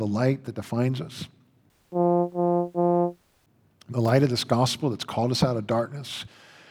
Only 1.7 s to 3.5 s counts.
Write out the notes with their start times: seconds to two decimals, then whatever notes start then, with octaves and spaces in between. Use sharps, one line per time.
1.94 F3
2.35 F3
2.76 F3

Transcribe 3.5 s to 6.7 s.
the light of this gospel that's called us out of darkness,